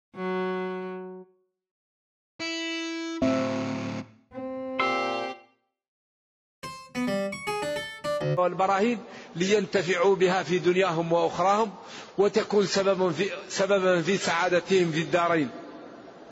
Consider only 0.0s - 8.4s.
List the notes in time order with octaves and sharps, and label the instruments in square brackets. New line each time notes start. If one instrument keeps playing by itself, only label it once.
[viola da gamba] F#3
[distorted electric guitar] E4
[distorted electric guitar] A2 F#3 [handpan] C4 E5
[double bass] C4
[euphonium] A#2 [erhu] G4 [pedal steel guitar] C6 E6
[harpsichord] C5
B3
G3
C#6
G#4
D4
A4
D4
D2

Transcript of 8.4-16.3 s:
والبراهين لينتفعوا بها في دنياهم وأخراهم وتكون سببا في, سببا في سعادتهم في الدارين.